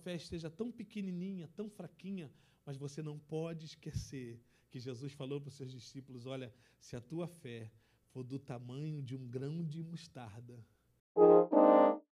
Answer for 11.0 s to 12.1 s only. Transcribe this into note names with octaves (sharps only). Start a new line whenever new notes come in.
D#3 F3 G#4
G#3 A#3 C4 D4 D#4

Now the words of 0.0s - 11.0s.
fé esteja tão pequenininha, tão fraquinha, mas você não pode esquecer que Jesus falou para os seus discípulos: olha, se a tua fé for do tamanho de um grão de mostarda,